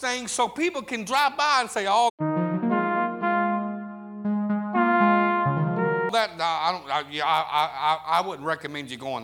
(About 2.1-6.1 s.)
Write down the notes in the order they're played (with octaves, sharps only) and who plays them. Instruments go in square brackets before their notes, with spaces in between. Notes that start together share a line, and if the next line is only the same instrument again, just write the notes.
[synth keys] D#3 [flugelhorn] D#4
[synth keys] F3
F#3
A#3
[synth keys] G#3 [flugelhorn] F4
[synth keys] A#3
[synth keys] G#3 [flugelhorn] F4
[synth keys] G#3
G#3
[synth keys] A#3 [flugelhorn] F4
[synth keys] G#3
C#3
D#3
F3
[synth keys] F#3 [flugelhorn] A#4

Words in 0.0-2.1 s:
things so people can drive by and say, "Oh,